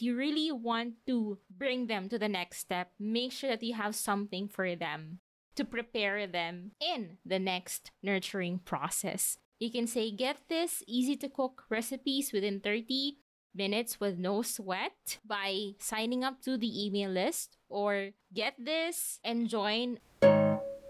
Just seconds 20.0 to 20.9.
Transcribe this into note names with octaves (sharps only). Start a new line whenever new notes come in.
G#2 D#3 C#5